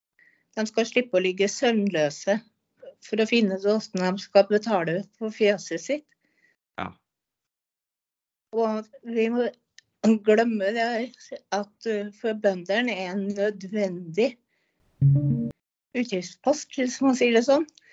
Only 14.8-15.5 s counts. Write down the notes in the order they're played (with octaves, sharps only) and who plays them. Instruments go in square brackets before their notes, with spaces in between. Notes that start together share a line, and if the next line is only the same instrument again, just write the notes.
[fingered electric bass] C#3
D4
A#3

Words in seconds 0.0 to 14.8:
De skal slippe å ligge søvnløse for å finne ut hvordan de skal betale for fjøset sitt. Ja. Og vi må glemme det at uh, for bøndene er en nødvendig